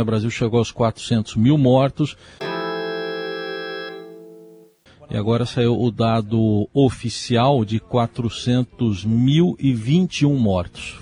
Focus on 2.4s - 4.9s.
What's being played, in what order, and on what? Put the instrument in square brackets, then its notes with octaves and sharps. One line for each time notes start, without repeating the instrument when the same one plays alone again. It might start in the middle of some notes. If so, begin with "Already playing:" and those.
[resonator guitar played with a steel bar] E3 F3 A3 [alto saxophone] G4 [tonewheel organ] C5 E6 G#6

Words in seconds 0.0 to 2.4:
O Brasil chegou aos 400 mil mortos